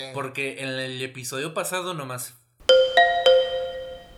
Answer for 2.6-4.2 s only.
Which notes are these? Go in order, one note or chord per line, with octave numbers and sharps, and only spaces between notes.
C5
F5
C5